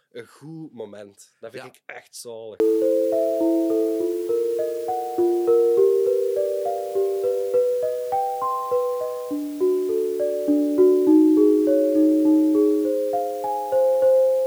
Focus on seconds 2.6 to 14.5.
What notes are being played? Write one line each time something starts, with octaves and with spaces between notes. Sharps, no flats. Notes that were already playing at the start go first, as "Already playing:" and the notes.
Already playing: E4 A4
C5
E5
E4
A4
F4
A#4
D#5
F#5
F4
A#4
G4
B4
D5
F5
G4
B4
B4
D#5
G5
C6
B4
D#5
D4
F#4
A4
D5
D4
F#4
D#4
G#4
C#5
D#4
D#4
G#4
C5
F5
G#5
C5
C5